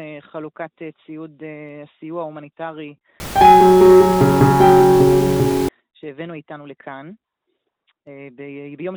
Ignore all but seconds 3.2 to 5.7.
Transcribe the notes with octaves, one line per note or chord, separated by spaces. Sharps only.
G5
F#3 G#5
F#3
F#3
F#3
C#3
C#3
F#3 G5
F#3
C#3
F#3
C#3